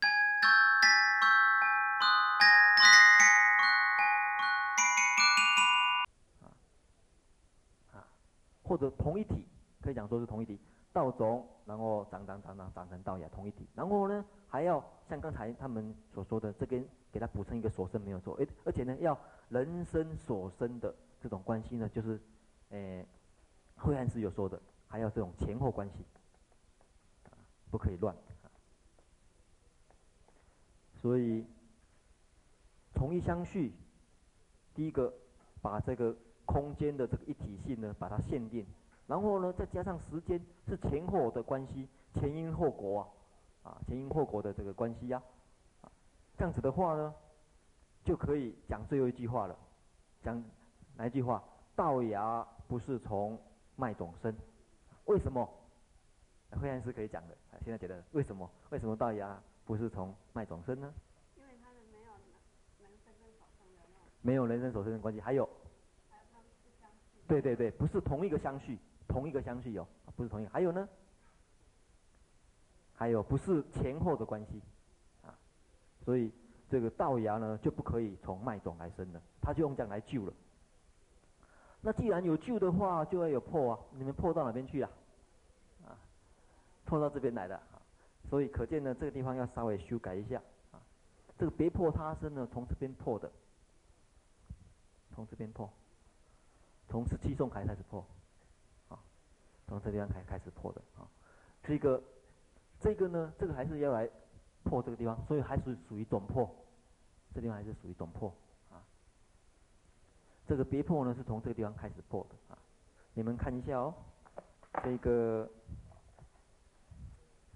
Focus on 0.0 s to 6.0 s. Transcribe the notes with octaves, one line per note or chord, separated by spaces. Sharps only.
G#5 G#6
C#6 E6 G6 A6
G#5 A6 B6
C#6 E6 G6
G#5
C6 D#6 F#6
G#5 G#6 A#6
A#6
C6 D#6 F#6 B6
A#6 C7
G#5 B6 C#7
C#6 F#6
G#5
C#6 F#6
B5 C7 D7
C#7 D#7
D6 F#6 D7 E7
D#7 F7
B5 D#7 F7